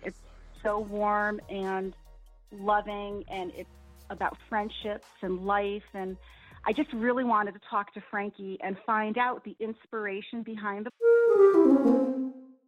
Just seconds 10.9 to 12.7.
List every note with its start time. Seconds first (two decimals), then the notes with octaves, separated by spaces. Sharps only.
11.01 A#4
11.29 G#4
11.37 G4
11.54 E4
11.65 C4
11.71 C#4
11.84 A#3
11.88 C4